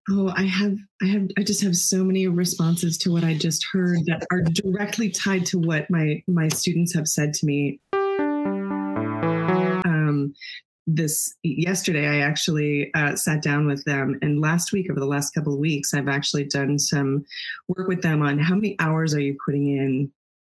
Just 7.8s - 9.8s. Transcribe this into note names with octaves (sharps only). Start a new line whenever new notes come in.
G4
D4
G3
D4
A2
E3
F#3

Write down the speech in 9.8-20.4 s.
Um, this yesterday i actually uh, sat down with them. And last week over the last couple of weeks i've actually done some work with them on how many hours are you putting in